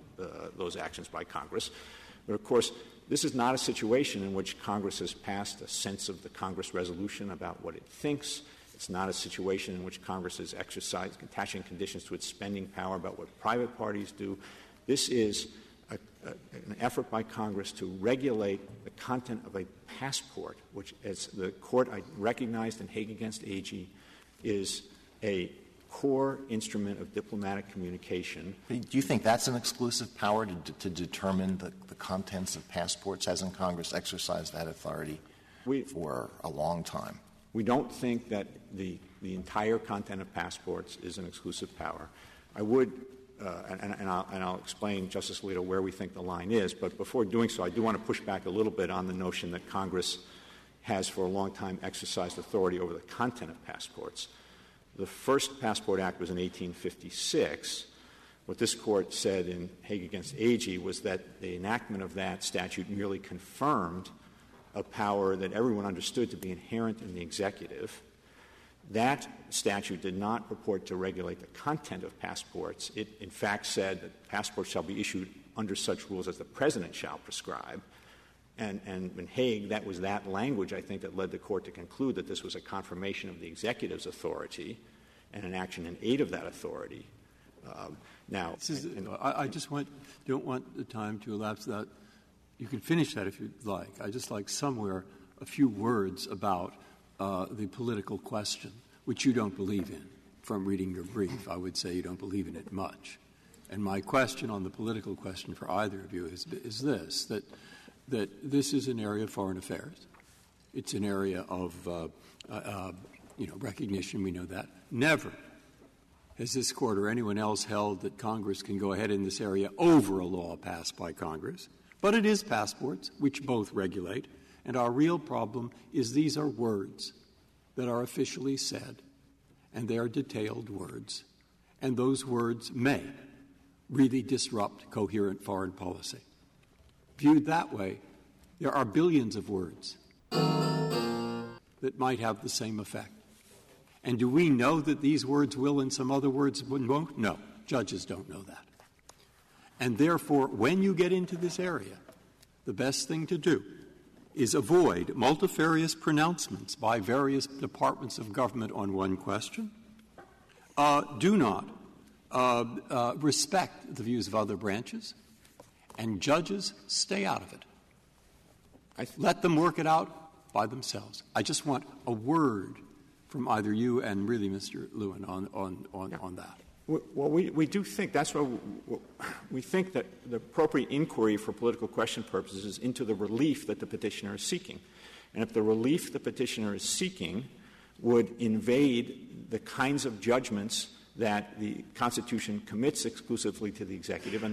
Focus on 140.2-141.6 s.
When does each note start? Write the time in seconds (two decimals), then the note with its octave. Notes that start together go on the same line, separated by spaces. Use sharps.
140.32 F2 D#3 F#3 A3 F4
140.61 A4
140.91 A#2 F3 A#3 C5